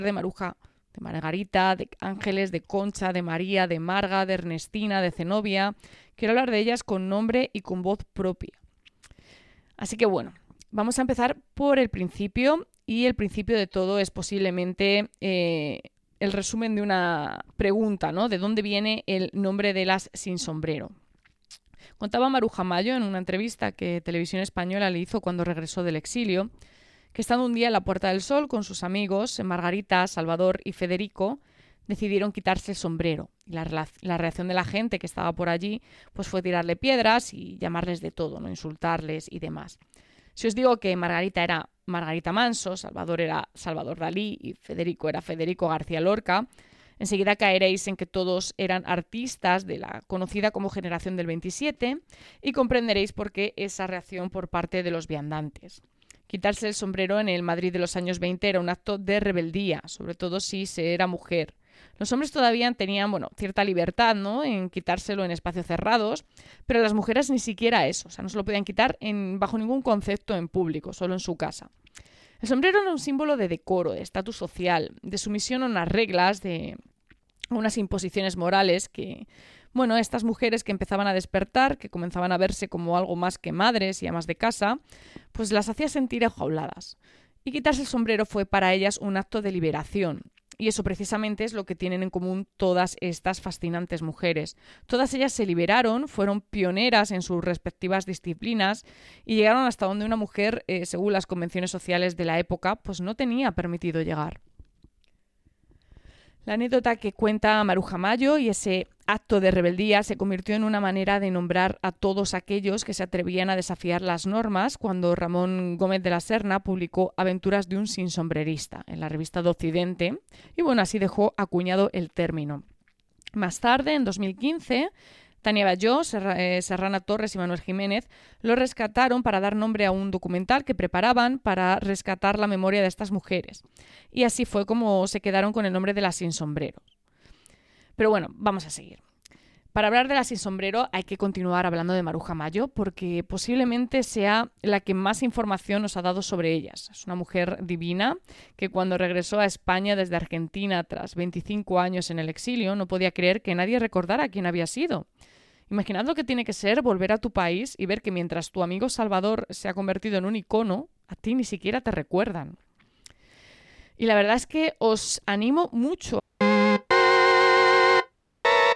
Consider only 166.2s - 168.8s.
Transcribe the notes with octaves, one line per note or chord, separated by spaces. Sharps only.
G#3 C5
F#4 A#4 C5 G5 C6
A#4 B4 C#5 E5 A5 A#5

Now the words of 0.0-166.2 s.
de Maruja, de Margarita, de Ángeles, de Concha, de María, de Marga, de Ernestina, de Zenobia. Quiero hablar de ellas con nombre y con voz propia. Así que bueno, vamos a empezar por el principio y el principio de todo es posiblemente eh, el resumen de una pregunta, ¿no? ¿De dónde viene el nombre de las sin sombrero? Contaba Maruja Mayo en una entrevista que Televisión Española le hizo cuando regresó del exilio, que estando un día en la Puerta del Sol con sus amigos, Margarita, Salvador y Federico, decidieron quitarse el sombrero. Y la, reacción de la gente que estaba por allí pues fue tirarle piedras y llamarles de todo, no insultarles y demás. Si os digo que Margarita era Margarita Manso, Salvador era Salvador Dalí y Federico era Federico García Lorca, enseguida caeréis en que todos eran artistas de la conocida como generación del 27 y comprenderéis por qué esa reacción por parte de los viandantes. Quitarse el sombrero en el Madrid de los años 20 era un acto de rebeldía, sobre todo si se era mujer. Los hombres todavía tenían, bueno, cierta libertad, ¿no? En quitárselo en espacios cerrados, pero las mujeres ni siquiera eso, o sea, no se lo podían quitar en, bajo ningún concepto en público, solo en su casa. El sombrero era un símbolo de decoro, de estatus social, de sumisión a unas reglas, de unas imposiciones morales que, bueno, estas mujeres que empezaban a despertar, que comenzaban a verse como algo más que madres y amas de casa, pues las hacía sentir enjauladas. Y quitarse el sombrero fue para ellas un acto de liberación, y eso precisamente es lo que tienen en común todas estas fascinantes mujeres. Todas ellas se liberaron, fueron pioneras en sus respectivas disciplinas y llegaron hasta donde una mujer, eh, según las convenciones sociales de la época, pues no tenía permitido llegar. La anécdota que cuenta Maruja Mayo y ese acto de rebeldía se convirtió en una manera de nombrar a todos aquellos que se atrevían a desafiar las normas cuando Ramón Gómez de la Serna publicó Aventuras de un sinsombrerista en la revista de Occidente y bueno, así dejó acuñado el término. Más tarde, en 2015, Tania Bayó, eh, Serrana Torres y Manuel Jiménez lo rescataron para dar nombre a un documental que preparaban para rescatar la memoria de estas mujeres. Y así fue como se quedaron con el nombre de las sin sombrero. Pero bueno, vamos a seguir. Para hablar de la sin sombrero hay que continuar hablando de Maruja Mayo porque posiblemente sea la que más información nos ha dado sobre ellas. Es una mujer divina que cuando regresó a España desde Argentina tras 25 años en el exilio no podía creer que nadie recordara quién había sido. Imaginad lo que tiene que ser volver a tu país y ver que mientras tu amigo Salvador se ha convertido en un icono, a ti ni siquiera te recuerdan. Y la verdad es que os animo mucho